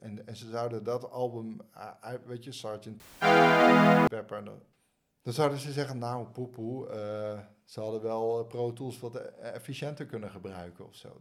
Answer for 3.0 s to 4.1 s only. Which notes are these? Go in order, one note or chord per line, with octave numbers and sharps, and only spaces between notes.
E3 G#3 B3 F5 G5
D#5 F5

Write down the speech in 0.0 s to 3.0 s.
en, en ze zouden dat album, uh, weet je, Sgt.